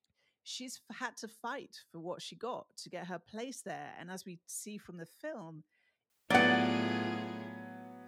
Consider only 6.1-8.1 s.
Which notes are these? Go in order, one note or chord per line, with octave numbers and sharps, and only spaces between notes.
A2 F#3 B3 F4 G#4 D5 F#5